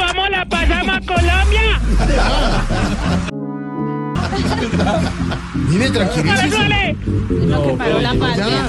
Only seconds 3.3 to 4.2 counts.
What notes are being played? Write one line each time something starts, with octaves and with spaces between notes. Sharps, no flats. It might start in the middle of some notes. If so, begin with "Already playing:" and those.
Already playing: D3 G#3 C#4
B3 B4
D3 A3 E4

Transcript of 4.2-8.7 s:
Mire, tranquilícese. ¡Súbale! Lo que paró la patria.